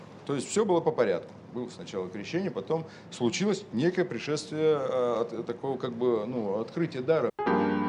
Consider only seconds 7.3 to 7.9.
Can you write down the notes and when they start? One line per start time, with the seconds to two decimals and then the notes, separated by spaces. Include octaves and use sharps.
7.39 G#4
7.46 G2 F3 A#3 G4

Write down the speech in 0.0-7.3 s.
То есть все было по порядку. Было сначала крещение, потом случилось некое пришествие э, от, такого как бы ну, открытия дара